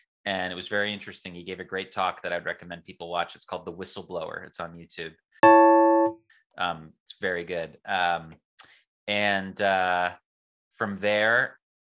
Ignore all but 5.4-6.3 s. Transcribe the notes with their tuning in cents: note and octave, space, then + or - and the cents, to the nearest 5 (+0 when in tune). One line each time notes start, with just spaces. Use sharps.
E4 +20 C#5 +0 A5 +0